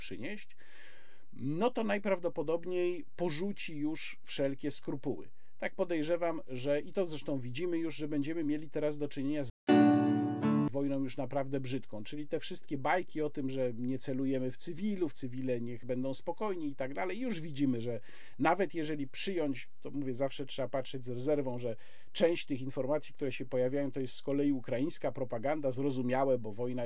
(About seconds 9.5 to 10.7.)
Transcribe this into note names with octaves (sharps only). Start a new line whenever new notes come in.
B1 A2 A3 D4 F#4
D2 D3 A3